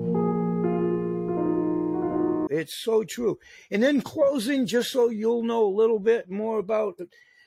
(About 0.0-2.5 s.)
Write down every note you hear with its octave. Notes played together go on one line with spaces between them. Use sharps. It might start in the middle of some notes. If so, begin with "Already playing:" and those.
Already playing: A#2 F3 A#3
G#4
F4
F4
D#4
F#4
F4
D#4